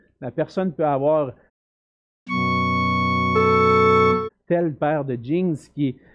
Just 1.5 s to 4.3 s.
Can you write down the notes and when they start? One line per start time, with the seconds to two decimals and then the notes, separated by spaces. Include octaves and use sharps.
2.29 F#2 B2 C#6
3.35 A4